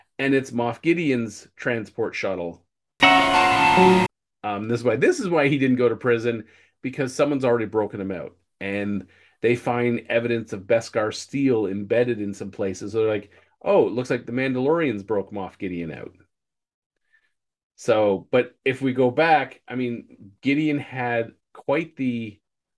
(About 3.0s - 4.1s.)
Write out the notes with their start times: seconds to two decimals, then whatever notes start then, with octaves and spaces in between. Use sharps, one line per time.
3.03 D#3 C#4 E5 F#5 A#5
3.18 F4 C5 F#5
3.34 A#3 A5
3.51 A2 D#3
3.77 F#3